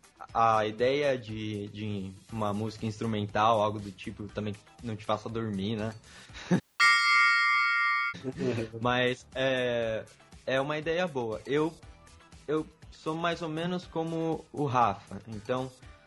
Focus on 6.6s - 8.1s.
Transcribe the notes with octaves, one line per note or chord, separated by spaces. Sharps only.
D6 F6 A#6 C7 C#7